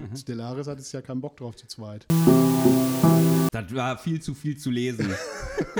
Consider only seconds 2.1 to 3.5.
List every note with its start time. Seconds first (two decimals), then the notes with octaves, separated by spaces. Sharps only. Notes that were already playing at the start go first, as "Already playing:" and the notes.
Already playing: E3
2.27 C3
2.65 C3
3.03 E3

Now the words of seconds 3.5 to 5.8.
Das war viel zu viel zu lesen.